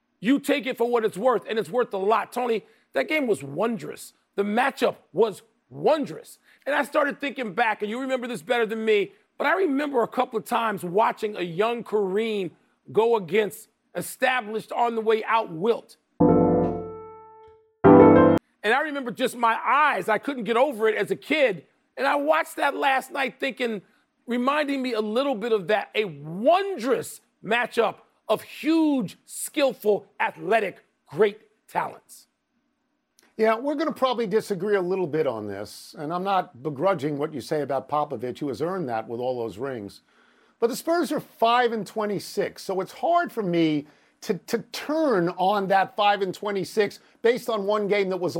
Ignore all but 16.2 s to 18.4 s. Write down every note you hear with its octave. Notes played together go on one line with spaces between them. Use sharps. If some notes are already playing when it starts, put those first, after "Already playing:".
Already playing: A1 G2 F3 B3 D4
A4
G2 E3 B3 D4 G4
A4
C5